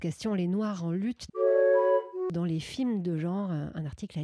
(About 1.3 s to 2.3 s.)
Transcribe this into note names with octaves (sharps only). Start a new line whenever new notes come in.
F#4 A4 C#5 D6
E5
D5
B5
F#4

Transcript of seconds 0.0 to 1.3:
question, les Noirs en lutte